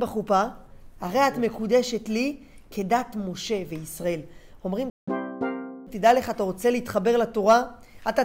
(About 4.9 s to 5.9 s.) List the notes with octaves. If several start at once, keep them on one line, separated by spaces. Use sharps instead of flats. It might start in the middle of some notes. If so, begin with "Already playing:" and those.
G3 C4 E4 G4 C5
C4 G4 A#4 F5